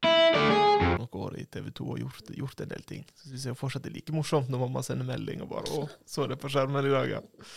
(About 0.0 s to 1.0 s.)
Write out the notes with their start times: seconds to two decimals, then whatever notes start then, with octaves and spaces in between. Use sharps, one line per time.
0.04 E4
0.34 A3 D5
0.50 G#4
0.81 F2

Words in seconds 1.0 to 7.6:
noen år i TV 2 og gjort, gjort en del ting. Så syns jeg fortsatt det er like morsomt når mamma sender melding og bare 'Å, så det på skjermen i dag', ja.